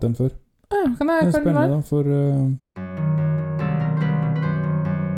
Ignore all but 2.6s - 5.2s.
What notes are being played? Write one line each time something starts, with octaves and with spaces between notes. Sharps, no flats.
F#2
D#3
F#2
D#3
C2 A4
B2 A#4
C2 B4 C5
B2
B4
F#2 C5
D#3
F#2